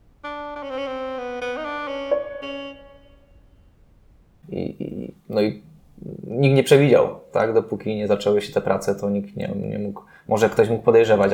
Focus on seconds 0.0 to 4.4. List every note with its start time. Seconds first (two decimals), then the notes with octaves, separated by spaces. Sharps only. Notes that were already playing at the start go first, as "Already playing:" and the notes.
0.24 D4
0.56 D4
0.63 C#4
0.70 C4
0.77 C#4
0.87 C4
1.18 B3
1.41 B3
1.57 D#4
1.65 D4
1.88 C#4
2.11 C#5
2.42 C#4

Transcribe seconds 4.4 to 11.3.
I, i, no i nikt nie przewidział, tak? Dopóki nie zaczęły się te prace, to nikt nie, nie mógł, może ktoś mógł podejrzewać,